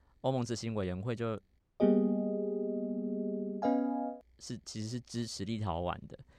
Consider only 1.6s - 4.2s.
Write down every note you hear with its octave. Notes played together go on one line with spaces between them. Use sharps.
G3 A#3 B3 G4 G#4 D#5
B3 C#4 B4 D#5 F5 G#5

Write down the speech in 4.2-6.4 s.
是其实是支持立陶宛的，